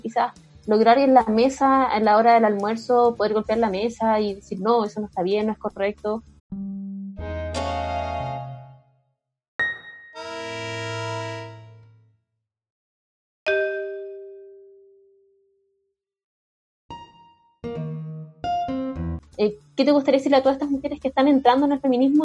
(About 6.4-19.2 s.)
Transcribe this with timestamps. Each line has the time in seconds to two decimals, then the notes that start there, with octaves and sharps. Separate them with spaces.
6.52 G3
7.18 E2 G#3 D#4
7.54 A3 C#4 F#4 D#5 F5
8.20 C3
9.59 A#6
10.16 F2 A2 E4 A#4
13.47 G4 D#5
16.91 A#5
17.64 A#3
17.75 D#3
18.44 F5
18.68 C4
18.96 E2